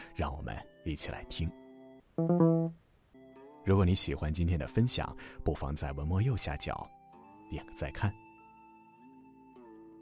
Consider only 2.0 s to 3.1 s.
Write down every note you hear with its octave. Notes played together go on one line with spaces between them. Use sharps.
E3
F3
E3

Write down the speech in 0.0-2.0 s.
让我们一起来听。